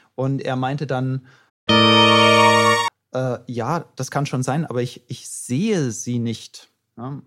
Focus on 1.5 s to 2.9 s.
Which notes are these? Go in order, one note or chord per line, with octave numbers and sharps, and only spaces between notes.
A2 A#4 D5 D#5 A#5 C#6